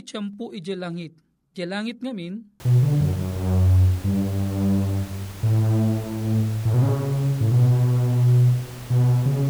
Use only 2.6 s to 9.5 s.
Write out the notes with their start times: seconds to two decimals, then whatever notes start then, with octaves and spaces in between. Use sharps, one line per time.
2.65 B2
2.82 D3
3.00 F#2
3.18 F#2
3.35 F#2
4.04 G2
5.43 A2
6.65 A2
6.74 B2
6.82 C#3
7.40 A2
7.51 B2
8.90 B2
9.26 C#3